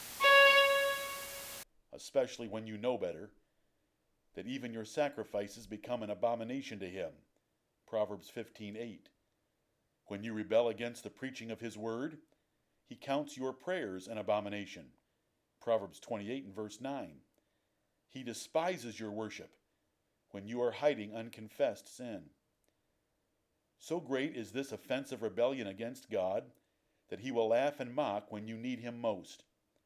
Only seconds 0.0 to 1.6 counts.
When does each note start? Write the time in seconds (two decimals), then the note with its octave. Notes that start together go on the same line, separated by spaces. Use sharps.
0.21 C#5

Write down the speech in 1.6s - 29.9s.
especially when you know better, that even your sacrifices become an abomination to him. Proverbs 15:8. When you rebel against the preaching of his word, he counts your prayers an abomination. Proverbs 28 and verse 9. He despises your worship when you are hiding unconfessed sin. So great is this offensive rebellion against God that he will laugh and mock when you need him most.